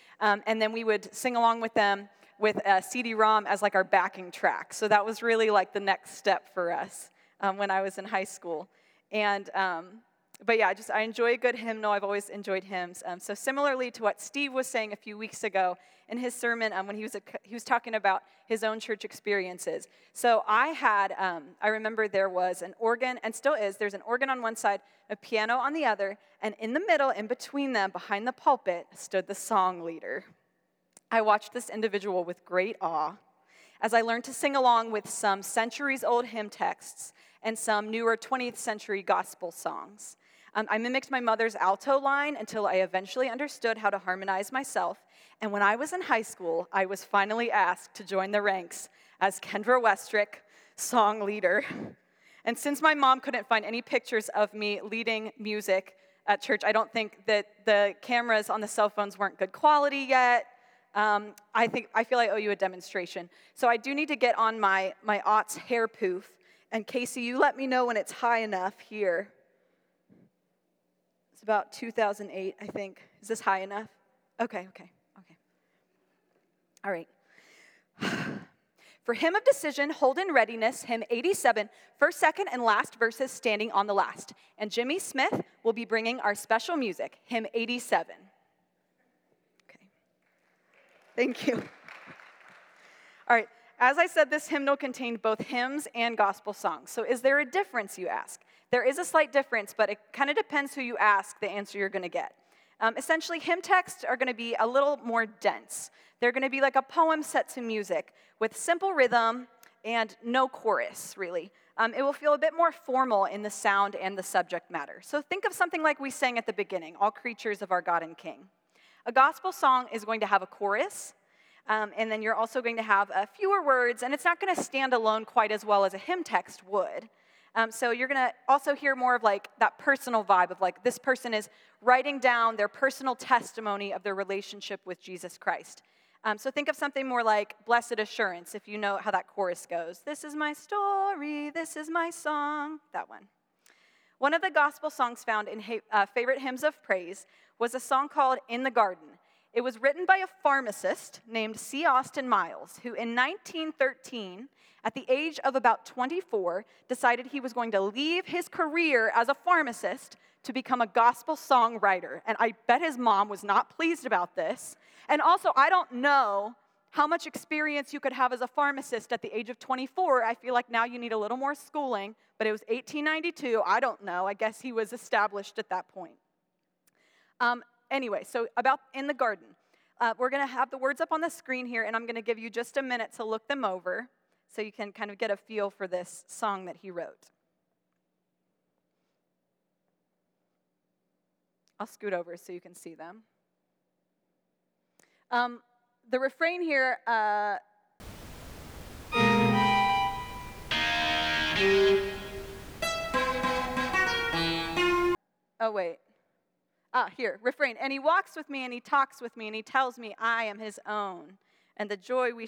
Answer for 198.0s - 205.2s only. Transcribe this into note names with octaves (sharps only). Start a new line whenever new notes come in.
B2 G#3 A#3 A4 A#4 D#6
G5 B5
D#3 A#3
G3 G#3
E5
B3
B3
B3
F#4
A#4
E3
F4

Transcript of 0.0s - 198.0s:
um, and then we would sing along with them with a CD-ROM as like our backing track. So that was really like the next step for us um, when I was in high school. And um, but yeah, just I enjoy a good hymnal. I've always enjoyed hymns. Um, so similarly to what Steve was saying a few weeks ago in his sermon, um, when he was a, he was talking about his own church experiences. So I had um, I remember there was an organ and still is. There's an organ on one side, a piano on the other, and in the middle, in between them, behind the pulpit, stood the song leader. I watched this individual with great awe as I learned to sing along with some centuries old hymn texts and some newer 20th century gospel songs. Um, I mimicked my mother's alto line until I eventually understood how to harmonize myself. And when I was in high school, I was finally asked to join the ranks as Kendra Westrick, song leader. And since my mom couldn't find any pictures of me leading music at church, I don't think that the cameras on the cell phones weren't good quality yet um, I think I feel I owe you a demonstration. So I do need to get on my my aughts hair poof. And Casey, you let me know when it's high enough here. It's about 2008, I think. Is this high enough? Okay, okay, okay. All right. For hymn of decision, hold in readiness, hymn 87, first, second, and last verses standing on the last. And Jimmy Smith will be bringing our special music, hymn 87. Thank you. All right, as I said, this hymnal contained both hymns and gospel songs. So, is there a difference, you ask? There is a slight difference, but it kind of depends who you ask the answer you're going to get. Um, essentially, hymn texts are going to be a little more dense. They're going to be like a poem set to music with simple rhythm and no chorus, really. Um, it will feel a bit more formal in the sound and the subject matter. So, think of something like we sang at the beginning All creatures of our God and King. A gospel song is going to have a chorus, um, and then you're also going to have uh, fewer words, and it's not going to stand alone quite as well as a hymn text would. Um, so you're going to also hear more of like that personal vibe of like this person is writing down their personal testimony of their relationship with Jesus Christ. Um, so think of something more like Blessed Assurance, if you know how that chorus goes. This is my story, this is my song, that one. One of the gospel songs found in uh, favorite hymns of praise was a song called In the Garden. It was written by a pharmacist named C. Austin Miles, who in 1913, at the age of about 24, decided he was going to leave his career as a pharmacist to become a gospel songwriter. And I bet his mom was not pleased about this. And also, I don't know how much experience you could have as a pharmacist at the age of 24. I feel like now you need a little more schooling, but it was 1892. I don't know. I guess he was established at that point. Um, anyway, so about in the garden. Uh, we're going to have the words up on the screen here, and I'm going to give you just a minute to look them over so you can kind of get a feel for this song that he wrote. I'll scoot over so you can see them. Um, the refrain here, uh,